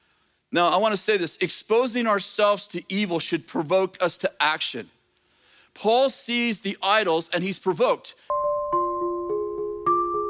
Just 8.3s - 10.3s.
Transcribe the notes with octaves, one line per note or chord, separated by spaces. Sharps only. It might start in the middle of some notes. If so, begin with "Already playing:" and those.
Already playing: D5 C6
D5
F4 C6
F4
G#4
G#4
F4 D6
G#4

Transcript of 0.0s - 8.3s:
Now, I want to say this exposing ourselves to evil should provoke us to action. Paul sees the idols and he's provoked.